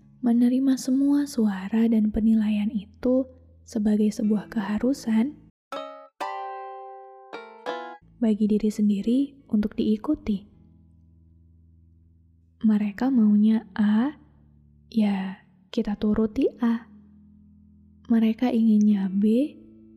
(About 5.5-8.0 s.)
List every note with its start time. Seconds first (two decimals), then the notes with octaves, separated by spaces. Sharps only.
5.72 C#4 D#5 E6
6.21 G4 C5 D5 A5 B5
7.33 A3 A#4
7.66 B3 E4 F4 G#5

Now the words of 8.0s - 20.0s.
bagi diri sendiri untuk diikuti. Mereka maunya A, ya kita turuti A. Mereka inginnya B,